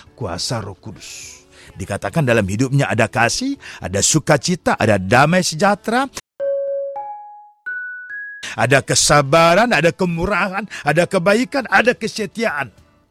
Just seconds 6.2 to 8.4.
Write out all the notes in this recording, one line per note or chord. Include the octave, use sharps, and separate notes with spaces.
C#5
C#5
G#5
F#6
G#6